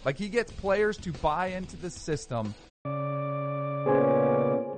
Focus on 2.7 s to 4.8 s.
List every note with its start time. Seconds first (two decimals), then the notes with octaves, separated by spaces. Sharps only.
2.85 C#3 D5
3.86 A#2 B3 C#4 G#4 C5 G#5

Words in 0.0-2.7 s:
Like he gets players to buy into the system,